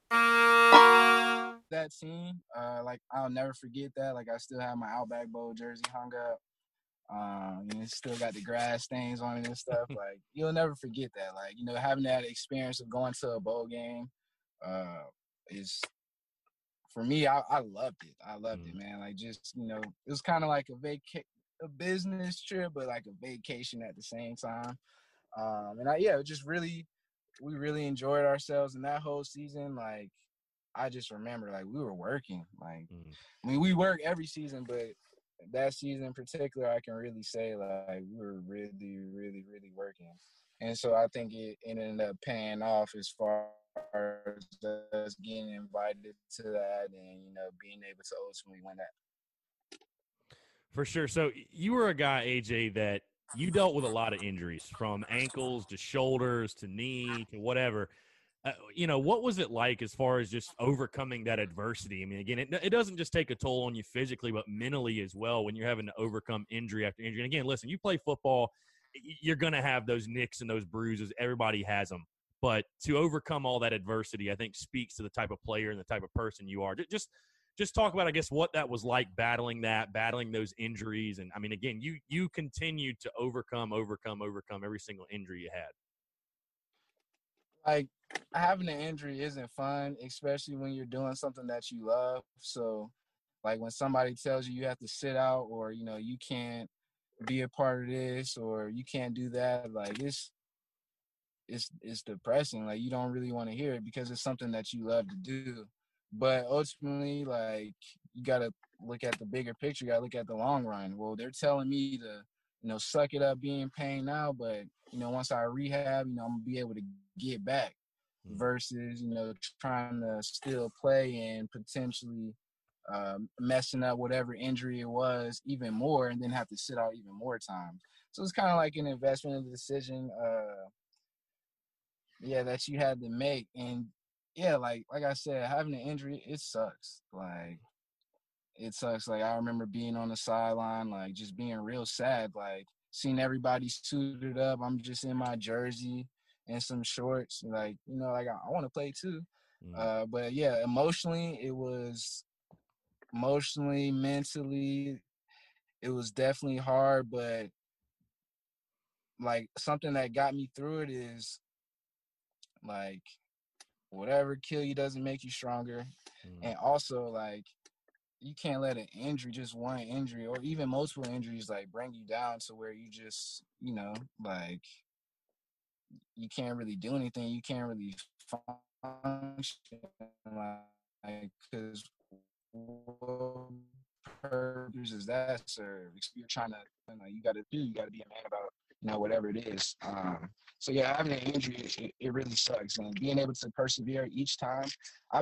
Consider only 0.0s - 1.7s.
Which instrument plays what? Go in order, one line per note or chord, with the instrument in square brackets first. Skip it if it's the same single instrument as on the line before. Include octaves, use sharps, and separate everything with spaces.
[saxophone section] A#3
[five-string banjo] F#4 A#4 B5